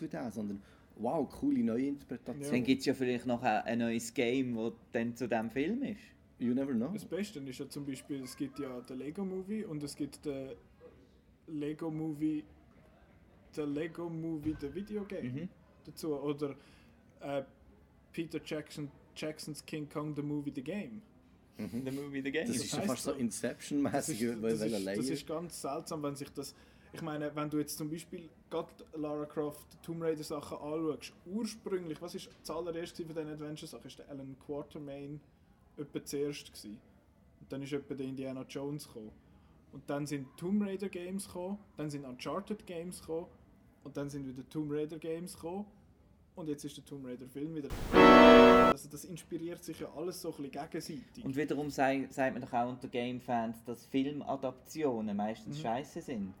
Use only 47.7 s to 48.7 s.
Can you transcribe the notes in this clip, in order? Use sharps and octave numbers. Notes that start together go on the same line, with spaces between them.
D#3 F#3 B3 D4 E5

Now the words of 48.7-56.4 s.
Also das inspiriert sich ja alles so ein bisschen gegenseitig. Und wiederum sagt, sagt man doch auch unter Game-Fans, dass Filmadaptionen meistens mhm. scheiße sind.